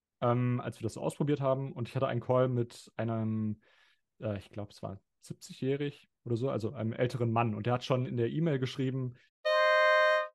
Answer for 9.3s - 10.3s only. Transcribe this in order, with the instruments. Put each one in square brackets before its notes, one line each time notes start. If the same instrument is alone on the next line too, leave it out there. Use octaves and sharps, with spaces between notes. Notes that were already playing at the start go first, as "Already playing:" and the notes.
[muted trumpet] C5 [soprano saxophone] D#5